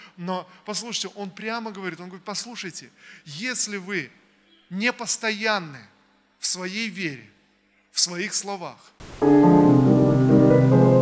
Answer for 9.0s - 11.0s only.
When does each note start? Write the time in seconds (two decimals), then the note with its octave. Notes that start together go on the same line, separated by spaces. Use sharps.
9.22 D3 G#4
9.43 F3 G#3
9.64 C3
9.86 D#3 G3
10.08 C3
10.29 D#3 G3
10.50 C3 B4
10.71 F3 G#3 C5
10.83 C5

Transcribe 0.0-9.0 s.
Но послушайте, он прямо говорит, он говорит, послушайте, если вы непостоянны в своей вере, в своих словах,